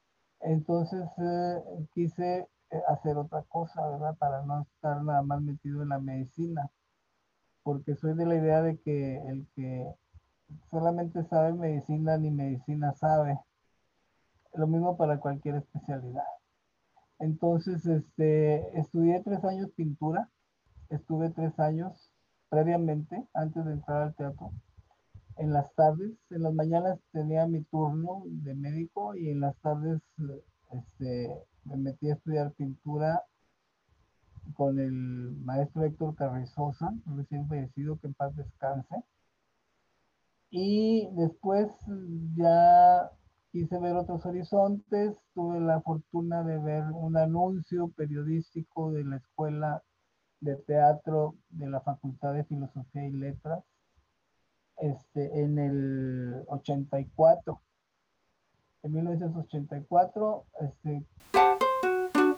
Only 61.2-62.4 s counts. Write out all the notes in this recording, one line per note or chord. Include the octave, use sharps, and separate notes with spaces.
G4 C5 F#5 A5
C5
F#4
D4 F#4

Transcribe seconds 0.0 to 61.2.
entonces eh, quise hacer otra cosa, ¿verdad? Para no estar nada más metido en la medicina, porque soy de la idea de que el que solamente sabe medicina ni medicina sabe. Lo mismo para cualquier especialidad. Entonces, este, estudié tres años pintura, estuve tres años previamente, antes de entrar al teatro, en las tardes, en las mañanas tenía mi turno de médico y en las tardes este, me metí a estudiar pintura con el maestro Héctor Carrizosa, recién fallecido, que en paz descanse. Y después ya quise ver otros horizontes, tuve la fortuna de ver un anuncio periodístico de la Escuela de Teatro de la Facultad de Filosofía y Letras este, en el 84. En 1984 este,